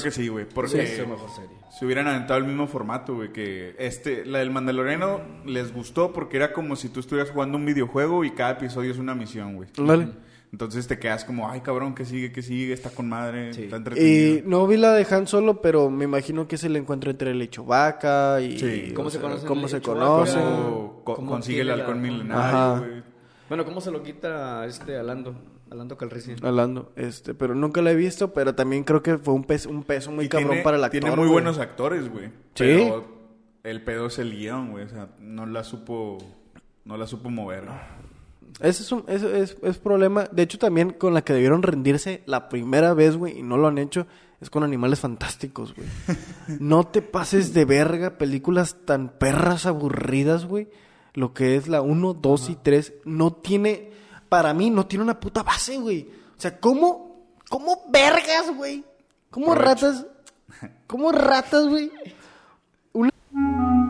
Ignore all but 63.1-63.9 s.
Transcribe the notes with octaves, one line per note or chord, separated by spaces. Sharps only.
E2 C#4
B3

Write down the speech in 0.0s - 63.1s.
que sí, güey, porque Sí, mejor serie. se hubieran aventado el mismo formato, güey, que este, la del Mandaloriano les gustó porque era como si tú estuvieras jugando un videojuego y cada episodio es una misión, güey. Dale. Entonces te quedas como, ay, cabrón, que sigue, que sigue, está con madre, Sí. está Y entretenido. no vi la de Han Solo, pero me imagino que es el encuentro entre el Chewbacca y Sí. ¿Cómo se sea, conocen cómo se conocen. Cómo co- ¿Cómo consigue el halcón milenario, güey. Bueno, ¿cómo se lo quita este Alando? Alando Calrissian. Hablando, este, pero nunca la he visto, pero también creo que fue un peso, un peso muy Y cabrón tiene- para el actor. Tiene muy güey. buenos actores, güey. Sí. Pero el pedo es el guion, güey. O sea, no la supo, no la supo mover. Ese es un es, es problema. De hecho, también con la que debieron rendirse la primera vez, güey, y no lo han hecho, es con animales fantásticos, güey. no te pases de verga películas tan perras aburridas, güey. Lo que es la 1, 2 y 3 no tiene, para mí, no tiene una puta base, güey. O sea, ¿cómo, cómo vergas, güey? ¿Cómo ratas? ¿Cómo ratas, güey? Un